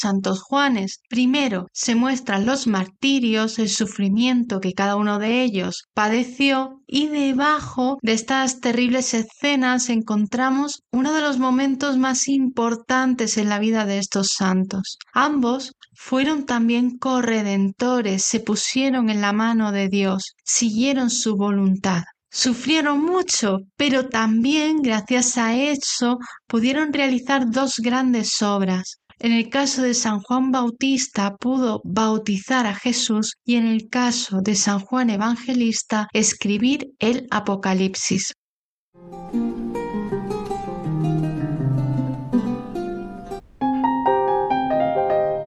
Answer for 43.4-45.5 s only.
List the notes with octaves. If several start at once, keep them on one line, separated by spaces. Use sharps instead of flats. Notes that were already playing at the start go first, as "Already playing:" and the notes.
C4 G#5
A#5
G4 C5 G5 A#5
G#5
C4 G5
D#5
F5
G4 C5 G5
D#5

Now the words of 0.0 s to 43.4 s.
santos Juanes. Primero, se muestran los martirios, el sufrimiento que cada uno de ellos padeció y debajo de estas terribles escenas encontramos uno de los momentos más importantes en la vida de estos santos. Ambos fueron también corredentores, se pusieron en la mano de Dios, siguieron su voluntad. Sufrieron mucho, pero también gracias a eso pudieron realizar dos grandes obras. En el caso de San Juan Bautista pudo bautizar a Jesús y en el caso de San Juan Evangelista escribir el Apocalipsis.